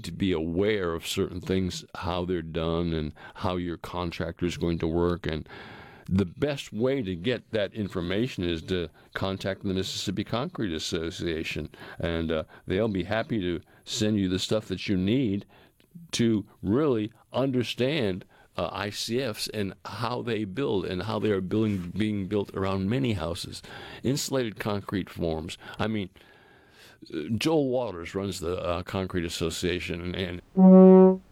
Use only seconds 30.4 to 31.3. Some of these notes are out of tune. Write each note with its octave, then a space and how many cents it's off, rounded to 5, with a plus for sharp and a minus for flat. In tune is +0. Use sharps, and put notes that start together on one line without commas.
F#3 +20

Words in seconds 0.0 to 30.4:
to be aware of certain things, how they're done, and how your contractor is going to work. And the best way to get that information is to contact the Mississippi Concrete Association, and uh, they'll be happy to send you the stuff that you need to really understand uh, ICFs and how they build and how they are building, being built around many houses. Insulated concrete forms. I mean, Joel Waters runs the uh, Concrete Association, and,